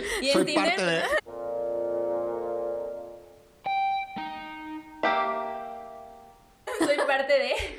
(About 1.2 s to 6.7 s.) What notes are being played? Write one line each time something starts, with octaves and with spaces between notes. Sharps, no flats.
F2 A#2
G5
D#4
A#3 G4 E5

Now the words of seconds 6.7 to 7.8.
soy parte de.